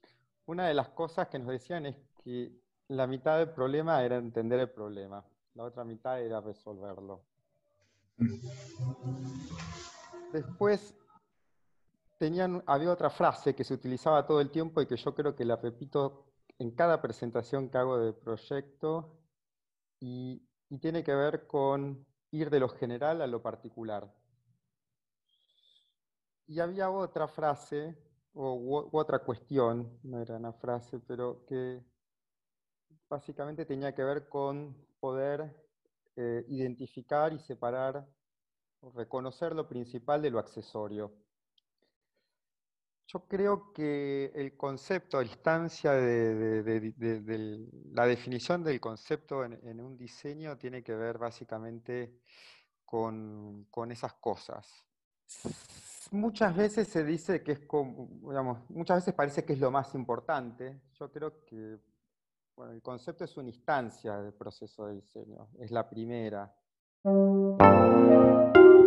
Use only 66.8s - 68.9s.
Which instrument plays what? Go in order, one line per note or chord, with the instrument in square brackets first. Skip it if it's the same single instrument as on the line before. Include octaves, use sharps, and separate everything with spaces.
[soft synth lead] G3
[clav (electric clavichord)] G2 A4 [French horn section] A#2 C4 [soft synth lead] E6
[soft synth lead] D#5
[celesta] E4 F#4 [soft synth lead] G4 [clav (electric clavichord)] F5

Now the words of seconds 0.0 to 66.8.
Una de las cosas que nos decían es que la mitad del problema era entender el problema, la otra mitad era resolverlo. Después tenían, había otra frase que se utilizaba todo el tiempo y que yo creo que la repito en cada presentación que hago de proyecto y tiene que ver con ir de lo general a lo particular. Y había otra frase, o otra cuestión, no era una frase, pero que básicamente tenía que ver con poder eh, identificar y separar, o reconocer lo principal de lo accesorio. Yo creo que el concepto, la instancia de, la definición del concepto en, un diseño tiene que ver básicamente con, con esas cosas muchas veces se dice que es como, digamos, muchas veces parece que es lo más importante. Yo creo que el concepto es una instancia del proceso de diseño, es la primera,